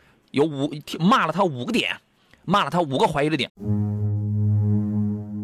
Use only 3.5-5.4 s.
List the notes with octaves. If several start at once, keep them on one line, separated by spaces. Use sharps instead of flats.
G#2
G#2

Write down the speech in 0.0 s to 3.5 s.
有五骂了他五个点，骂了他五个怀疑的点。